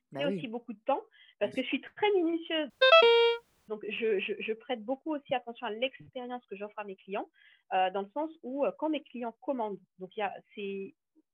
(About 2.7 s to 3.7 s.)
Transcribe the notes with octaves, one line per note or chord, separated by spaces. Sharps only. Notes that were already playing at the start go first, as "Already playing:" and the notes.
C5
E5
A#4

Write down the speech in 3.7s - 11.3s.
Donc, je, je, je prête beaucoup aussi attention à l'expérience que j'offre à mes clients, euh, dans le sens où euh, quand mes clients commandent, donc il y a, c'est